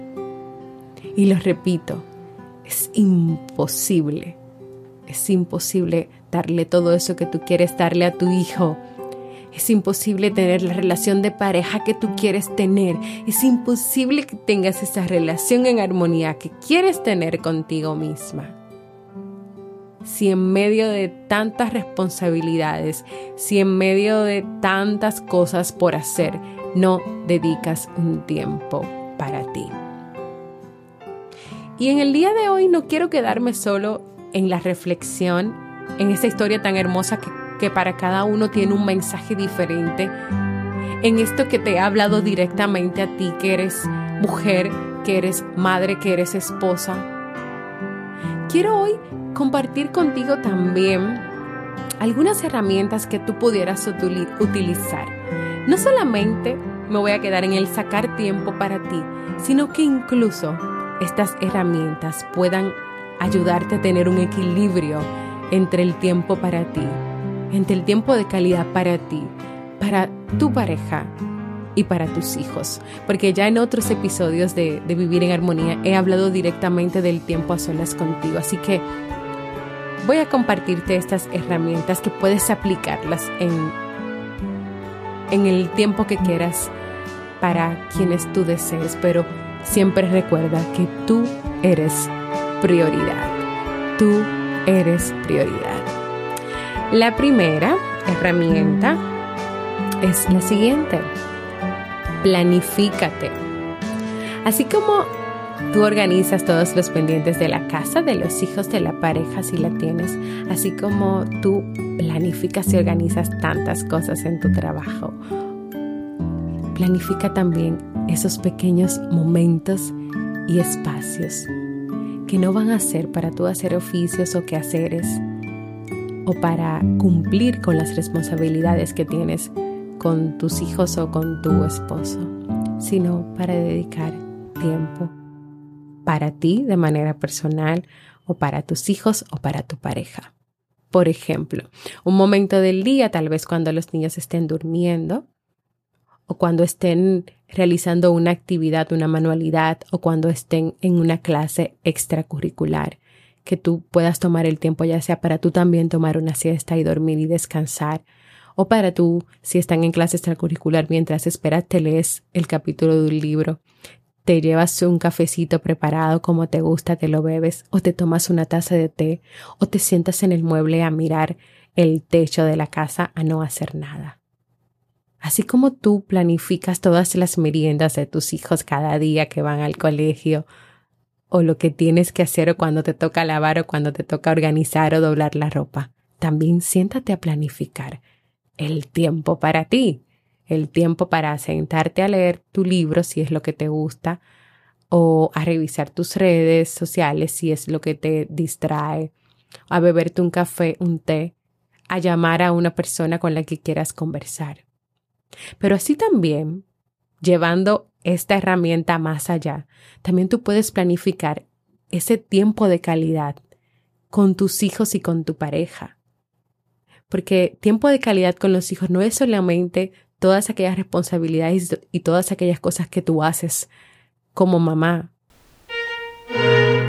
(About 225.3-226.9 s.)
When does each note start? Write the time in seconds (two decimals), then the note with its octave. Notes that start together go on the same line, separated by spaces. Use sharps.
225.71 A#4
226.32 B2 G#3 B3 A#4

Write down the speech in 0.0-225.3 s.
Y lo repito, es imposible es imposible darle todo eso que tú quieres darle a tu hijo. Es imposible tener la relación de pareja que tú quieres tener. Es imposible que tengas esa relación en armonía que quieres tener contigo misma. Si en medio de tantas responsabilidades, si en medio de tantas cosas por hacer, no dedicas un tiempo para ti. Y en el día de hoy no quiero quedarme solo en la reflexión, en esta historia tan hermosa que, que para cada uno tiene un mensaje diferente, en esto que te he hablado directamente a ti, que eres mujer, que eres madre, que eres esposa. Quiero hoy compartir contigo también algunas herramientas que tú pudieras utilizar. No solamente me voy a quedar en el sacar tiempo para ti, sino que incluso estas herramientas puedan ayudarte a tener un equilibrio entre el tiempo para ti, entre el tiempo de calidad para ti, para tu pareja y para tus hijos. Porque ya en otros episodios de, Vivir en Armonía he hablado directamente del tiempo a solas contigo. Así que voy a compartirte estas herramientas que puedes aplicarlas en, en el tiempo que quieras para quienes tú desees. Pero siempre recuerda que tú eres prioridad. Tú eres prioridad. La primera herramienta es la siguiente. Planifícate. Así como tú organizas todos los pendientes de la casa, de los hijos, de la pareja si la tienes, así como tú planificas y organizas tantas cosas en tu trabajo. Planifica también esos pequeños momentos y espacios que no van a ser para tú hacer oficios o quehaceres o para cumplir con las responsabilidades que tienes con tus hijos o con tu esposo, sino para dedicar tiempo para ti de manera personal o para tus hijos o para tu pareja. Por ejemplo, un momento del día, tal vez cuando los niños estén durmiendo, o cuando estén realizando una actividad, una manualidad o cuando estén en una clase extracurricular, que tú puedas tomar el tiempo ya sea para tú también tomar una siesta y dormir y descansar, o para tú, si están en clase extracurricular mientras esperas, te lees el capítulo de un libro, te llevas un cafecito preparado como te gusta, te lo bebes, o te tomas una taza de té, o te sientas en el mueble a mirar el techo de la casa a no hacer nada. Así como tú planificas todas las meriendas de tus hijos cada día que van al colegio, o lo que tienes que hacer o cuando te toca lavar o cuando te toca organizar o doblar la ropa, también siéntate a planificar el tiempo para ti, el tiempo para sentarte a leer tu libro si es lo que te gusta, o a revisar tus redes sociales si es lo que te distrae, a beberte un café, un té, a llamar a una persona con la que quieras conversar. Pero así también, llevando esta herramienta más allá, también tú puedes planificar ese tiempo de calidad con tus hijos y con tu pareja. Porque tiempo de calidad con los hijos no es solamente todas aquellas responsabilidades y todas aquellas cosas que tú haces como mamá